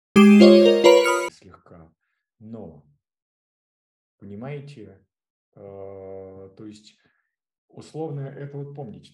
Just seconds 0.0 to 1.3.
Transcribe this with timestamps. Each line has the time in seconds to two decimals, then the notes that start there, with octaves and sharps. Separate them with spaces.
0.16 G#3 G4 D6 C7 D#7 E7
0.40 F4 C5 C#5 D#5
0.66 A#4
0.84 F4 B4 C#5 A#5 B5 D7
1.04 B5 D#6 F6 C#7